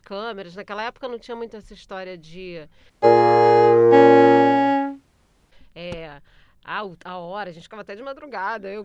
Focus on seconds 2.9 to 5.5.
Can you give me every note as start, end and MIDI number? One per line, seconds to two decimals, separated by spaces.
3.03 4.65 46
3.03 3.77 68
3.92 4.92 61